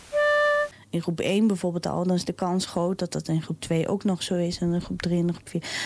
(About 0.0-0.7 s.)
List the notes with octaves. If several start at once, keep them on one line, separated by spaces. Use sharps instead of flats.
D5